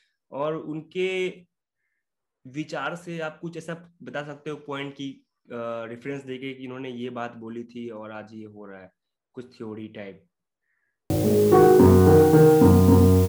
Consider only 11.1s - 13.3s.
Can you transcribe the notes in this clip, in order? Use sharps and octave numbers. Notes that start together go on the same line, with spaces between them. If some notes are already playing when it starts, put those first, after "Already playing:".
Already playing: G#1
G#3
D#3 F#4
F#2
D#3
D#3
F#2
F#2